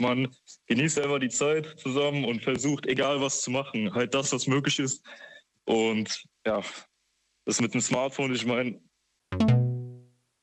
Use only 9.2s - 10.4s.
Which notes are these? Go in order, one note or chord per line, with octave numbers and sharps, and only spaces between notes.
F#2
A3
B2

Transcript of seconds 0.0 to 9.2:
Man genießt einfach die Zeit zusammen und versucht, egal was zu machen, halt das, was möglich ist. Und ja, das mit dem Smartphone, ich meine,